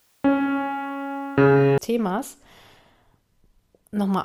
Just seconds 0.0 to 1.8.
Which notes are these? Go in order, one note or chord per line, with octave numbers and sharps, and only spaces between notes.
C#4
C#3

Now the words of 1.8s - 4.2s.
Themas nochmal